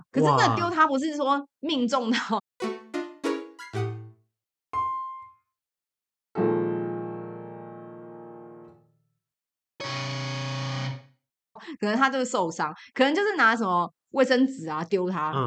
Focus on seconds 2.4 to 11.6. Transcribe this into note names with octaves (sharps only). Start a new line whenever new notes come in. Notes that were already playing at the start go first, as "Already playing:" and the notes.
A3 F#4 B4
D4 F4 D#5
C#4 E4 G#4 A#4 B4 C#5
B5 F6 G#6 B6 C7
A2 G4 F#5 D#6
C6
A#2 D#3 F3 G#3 F#4 A4
C3 C#5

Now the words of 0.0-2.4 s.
可是那丢他不是说命中到，